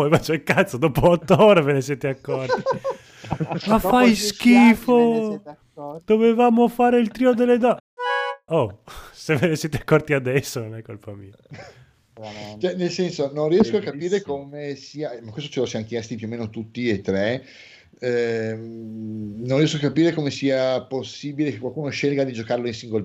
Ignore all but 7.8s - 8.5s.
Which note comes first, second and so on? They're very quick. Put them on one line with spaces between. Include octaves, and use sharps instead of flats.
B4 B5 G#5 C#5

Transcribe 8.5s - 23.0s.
Oh, se ve ne siete accorti adesso non è colpa mia. Cioè, nel senso, non riesco a capire Bellissimo. come sia, ma questo ce lo siamo chiesti più o meno tutti e tre. Ehm, non riesco a capire come sia possibile che qualcuno scelga di giocarlo in single